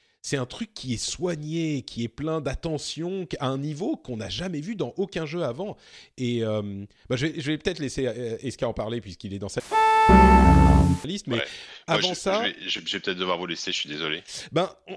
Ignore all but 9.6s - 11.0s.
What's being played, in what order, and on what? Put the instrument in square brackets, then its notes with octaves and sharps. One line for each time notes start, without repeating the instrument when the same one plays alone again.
[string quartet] A4
[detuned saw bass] C2 [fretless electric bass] F#3 G3 A3
[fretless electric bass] F2 C#3